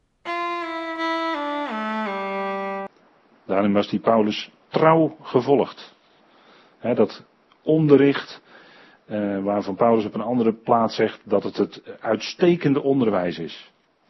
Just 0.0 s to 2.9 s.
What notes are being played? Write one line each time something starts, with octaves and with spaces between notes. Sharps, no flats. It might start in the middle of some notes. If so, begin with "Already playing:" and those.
F4
E4
E4
D4
A3
G3